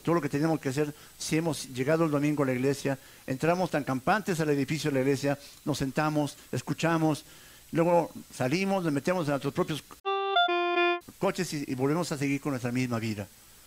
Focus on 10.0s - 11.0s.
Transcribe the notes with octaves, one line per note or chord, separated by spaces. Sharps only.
G4
F5
F4
F4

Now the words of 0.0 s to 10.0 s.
todo lo que teníamos que hacer si hemos llegado el domingo a la iglesia, entramos tan campantes al edificio de la iglesia, nos sentamos, escuchamos, luego salimos, nos metemos en nuestros propios